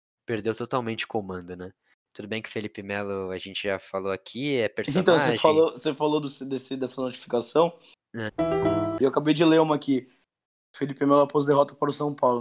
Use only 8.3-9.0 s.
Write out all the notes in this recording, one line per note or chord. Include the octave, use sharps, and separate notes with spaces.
E3 E4
G4
G#2 E4